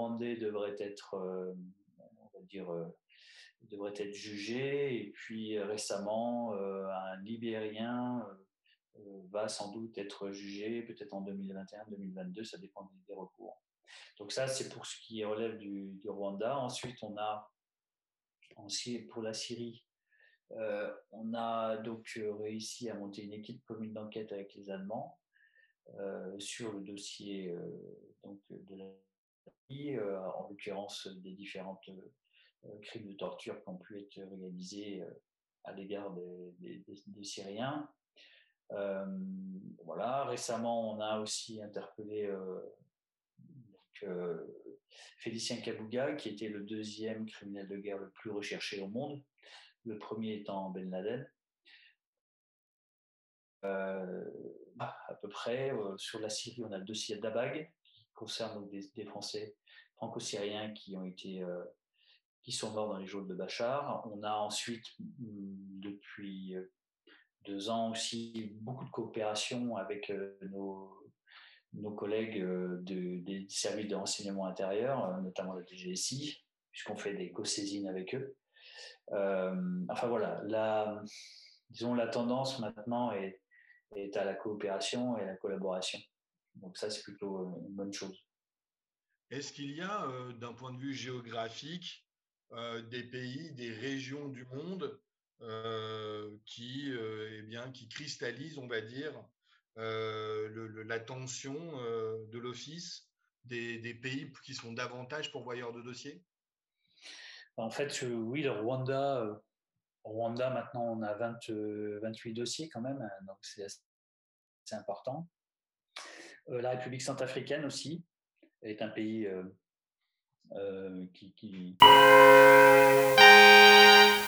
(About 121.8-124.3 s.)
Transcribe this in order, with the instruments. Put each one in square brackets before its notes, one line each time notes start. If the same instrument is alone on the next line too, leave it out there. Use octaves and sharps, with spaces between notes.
[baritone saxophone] C#3 [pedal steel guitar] C5 B5
[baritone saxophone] G#3 [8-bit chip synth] G5 A#5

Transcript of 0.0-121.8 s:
Rwandais devraient être, on va dire, devraient être jugés. Et puis récemment, un Libérien va sans doute être jugé, peut-être en 2021-2022, ça dépend des recours. Donc ça, c'est pour ce qui relève du, Rwanda. Ensuite, on a pour la Syrie, euh, on a donc euh, réussi à monter une équipe commune d'enquête avec les Allemands euh, sur le dossier donc, de la Syrie, en l'occurrence des différentes crimes de torture qui ont pu être réalisés à l'égard des, Syriens. Voilà. Récemment, on a aussi interpellé donc, Félicien Kabouga, qui était le deuxième criminel de guerre le plus recherché au monde, le premier étant Ben Laden. Euh, à peu près, euh, sur la Syrie, on a le dossier d'Abag, qui concerne des, Français franco-syriens qui ont été euh, qui sont morts dans les jours de Bachar. On a ensuite, mm, depuis deux ans aussi, beaucoup de coopération avec nos, nos collègues des services de renseignement intérieur, notamment la DGSI, puisqu'on fait des co-saisines avec eux. Euh, enfin voilà, la, disons la tendance maintenant est, à la coopération et à la collaboration. Donc ça, c'est plutôt une bonne chose. Est-ce qu'il y a, euh, d'un point de vue géographique, euh, des pays, des régions du monde qui, eh bien, qui cristallisent, on va dire, la tension de l'Office des, pays qui sont davantage pourvoyeurs de dossiers? En fait, oui, le Rwanda, euh, Rwanda, maintenant, on a 28 euh, dossiers quand même, hein, donc c'est assez important. Euh, la République centrafricaine aussi est un pays qui,